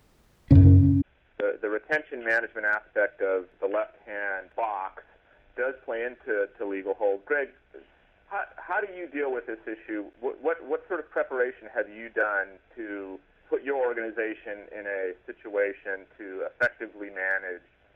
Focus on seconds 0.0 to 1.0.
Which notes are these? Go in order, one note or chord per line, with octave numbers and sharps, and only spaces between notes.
F#2 C#3 C#4